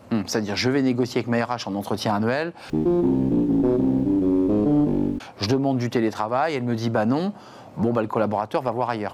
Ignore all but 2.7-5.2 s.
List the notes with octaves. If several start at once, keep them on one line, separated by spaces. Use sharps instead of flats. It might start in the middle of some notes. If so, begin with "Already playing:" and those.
D#2
F3
C2
A#1
A1
B2
C2
G2
F#2
G#2
D3
G1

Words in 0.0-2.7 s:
Hum, c'est-à-dire, je vais négocier avec ma RH en entretien annuel,